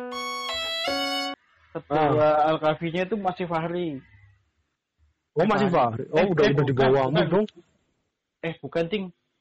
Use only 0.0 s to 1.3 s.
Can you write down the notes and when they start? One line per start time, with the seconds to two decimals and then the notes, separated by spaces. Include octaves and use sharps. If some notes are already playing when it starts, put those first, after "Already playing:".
Already playing: B3
0.13 C#6
0.49 E5
0.87 C#4 F#5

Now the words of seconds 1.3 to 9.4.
ketua Al-Kafinya itu masih Fahri Oh masih Fahri. Oh Eh, udah eh, udah di bawahmu dong. eh bukan ting